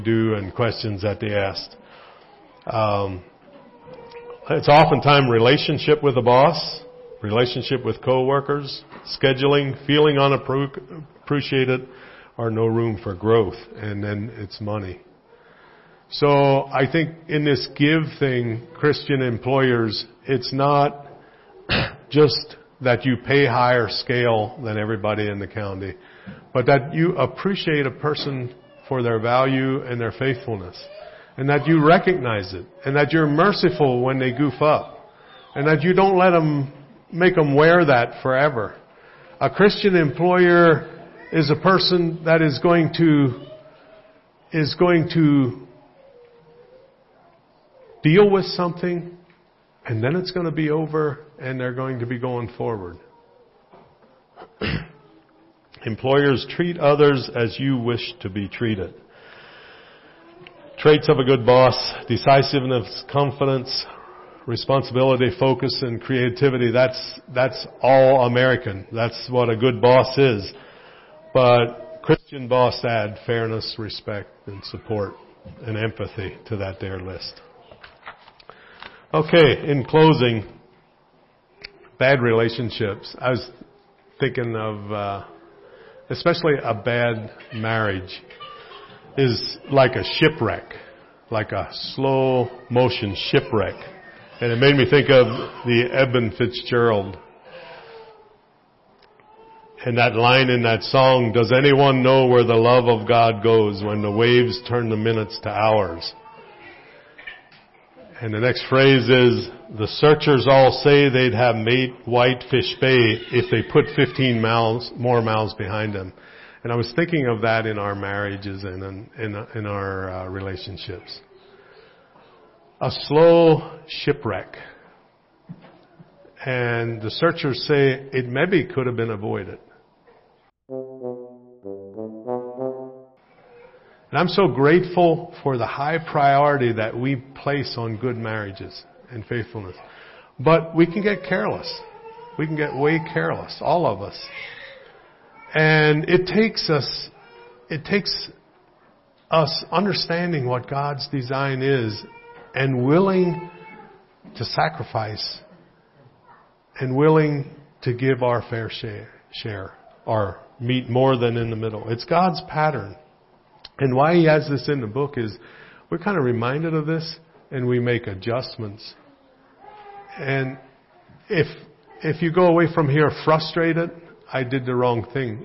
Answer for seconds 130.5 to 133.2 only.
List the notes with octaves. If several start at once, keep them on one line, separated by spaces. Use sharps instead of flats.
C3
B2
G2
A2
B2
C3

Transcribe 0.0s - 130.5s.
do and questions that they asked. Um, it's oftentimes relationship with the boss relationship with coworkers, scheduling, feeling unappreciated, or no room for growth, and then it's money. So I think in this give thing, Christian employers, it's not just that you pay higher scale than everybody in the county, but that you appreciate a person for their value and their faithfulness. And that you recognize it. And that you're merciful when they goof up. And that you don't let them make them wear that forever. A Christian employer is a person that is going to, is going to deal with something and then it's going to be over and they're going to be going forward. Employers treat others as you wish to be treated. Traits of a good boss, decisiveness, confidence, responsibility, focus, and creativity, that's, that's all American. That's what a good boss is. But Christian boss add fairness, respect, and support and empathy to that there list. Okay, in closing, bad relationships. I was thinking of, uh, especially a bad marriage is like a shipwreck, like a slow motion shipwreck. And it made me think of the Eben Fitzgerald. And that line in that song, does anyone know where the love of God goes when the waves turn the minutes to hours? And the next phrase is, the searchers all say they'd have made Whitefish Bay if they put 15 miles, more miles behind them. And I was thinking of that in our marriages and in, in, in our uh, relationships a slow shipwreck. And the searchers say it maybe could have been avoided.